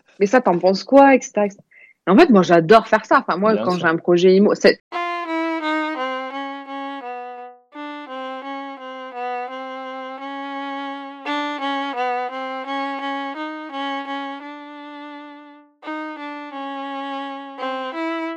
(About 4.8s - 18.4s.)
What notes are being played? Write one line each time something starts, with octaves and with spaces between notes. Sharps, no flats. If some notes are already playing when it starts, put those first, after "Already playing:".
F4
E4
D#4
C4
C#4
C#4
B3
D4
C4
C#4
C4
B3
C4
C#4
D4
C#4
B3
C4
C#4
C#4
D#4
C#4
C#4
D4
D#4
D4
C#4
C4
E4